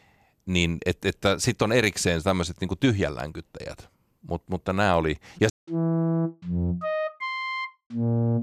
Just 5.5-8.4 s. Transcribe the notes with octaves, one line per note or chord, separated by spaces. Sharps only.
E3
F2
D#5
C6
A#2